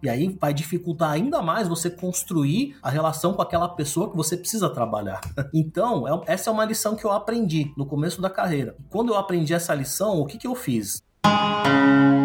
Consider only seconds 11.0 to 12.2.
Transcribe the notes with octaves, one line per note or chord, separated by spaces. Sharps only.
G#3
C#3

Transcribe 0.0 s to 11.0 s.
E aí vai dificultar ainda mais você construir a relação com aquela pessoa que você precisa trabalhar. então, é, essa é uma lição que eu aprendi no começo da carreira. E quando eu aprendi essa lição, o que, que eu fiz?